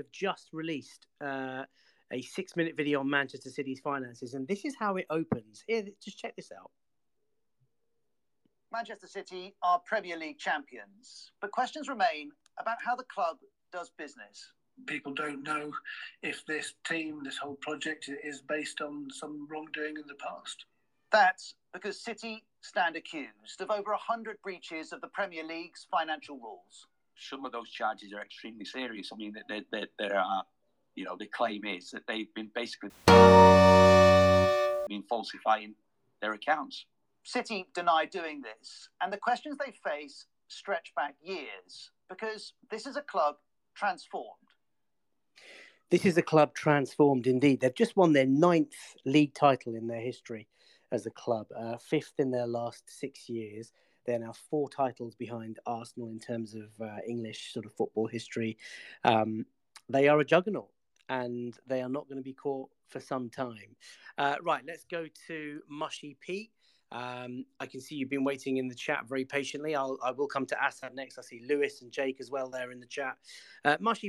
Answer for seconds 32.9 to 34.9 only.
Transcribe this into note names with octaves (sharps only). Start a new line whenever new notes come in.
F#2 F#4 A#4 D5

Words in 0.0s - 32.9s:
have just released uh, a six-minute video on Manchester City's finances, and this is how it opens. Here, just check this out. Manchester City are Premier League champions, but questions remain about how the club does business. People don't know if this team, this whole project, is based on some wrongdoing in the past. That's because City stand accused of over 100 breaches of the Premier League's financial rules. Some of those charges are extremely serious. I mean, there, there, there are, you know, the claim is that they've been basically